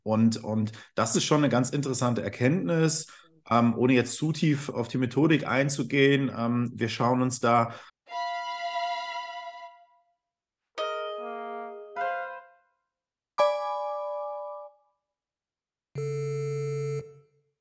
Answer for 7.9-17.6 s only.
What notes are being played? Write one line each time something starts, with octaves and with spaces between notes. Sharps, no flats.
F5 B5
G#4 A#4 D#5
A#3
B4 C5 F5
D5 G#5 B5 D6
C#3 A4